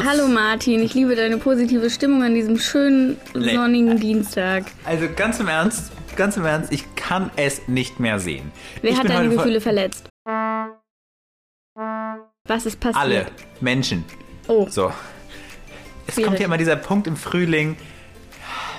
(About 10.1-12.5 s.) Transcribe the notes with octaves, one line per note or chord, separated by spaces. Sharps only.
A3
A3